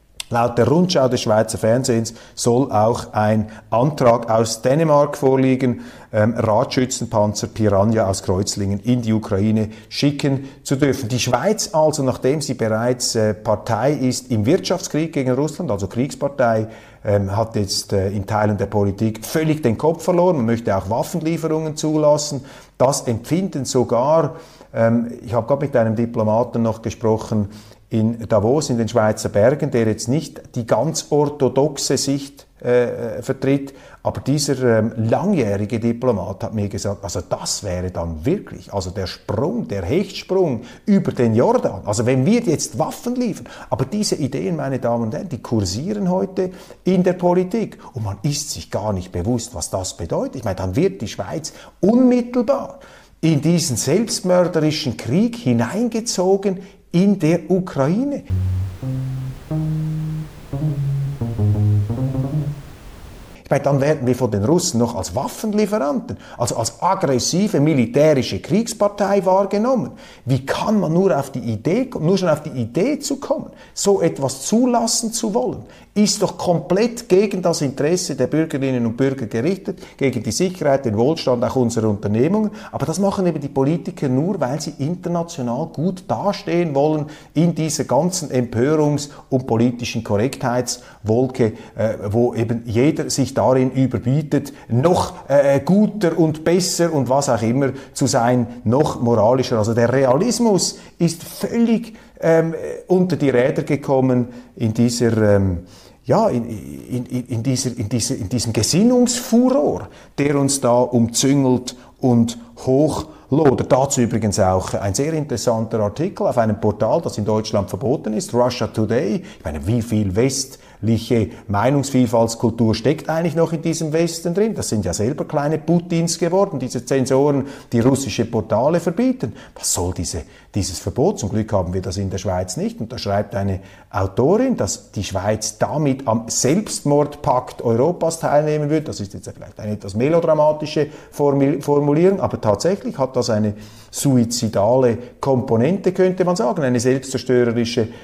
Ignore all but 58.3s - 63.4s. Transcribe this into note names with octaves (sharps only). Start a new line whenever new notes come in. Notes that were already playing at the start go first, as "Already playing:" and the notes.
Already playing: F#2
C3
D#3
C#3
D#3
C#3
A#2
G#2
G#2
A#2
C3
C#3
C3
C#3
D#3
C#3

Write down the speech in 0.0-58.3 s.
Laut der Rundschau des Schweizer Fernsehens soll auch ein Antrag aus Dänemark vorliegen, ähm, Radschützenpanzer Piranha aus Kreuzlingen in die Ukraine schicken zu dürfen. Die Schweiz also, nachdem sie bereits äh, Partei ist im Wirtschaftskrieg gegen Russland, also Kriegspartei, ähm, hat jetzt äh, in Teilen der Politik völlig den Kopf verloren. Man möchte auch Waffenlieferungen zulassen. Das empfinden sogar, ähm, ich habe gerade mit einem Diplomaten noch gesprochen, in Davos in den Schweizer Bergen, der jetzt nicht die ganz orthodoxe Sicht äh, vertritt, aber dieser ähm, langjährige Diplomat hat mir gesagt, also das wäre dann wirklich, also der Sprung, der Hechtsprung über den Jordan, also wenn wir jetzt Waffen liefern, aber diese Ideen, meine Damen und Herren, die kursieren heute in der Politik. Und man ist sich gar nicht bewusst, was das bedeutet. Ich meine, dann wird die Schweiz unmittelbar in diesen selbstmörderischen Krieg hineingezogen in der Ukraine.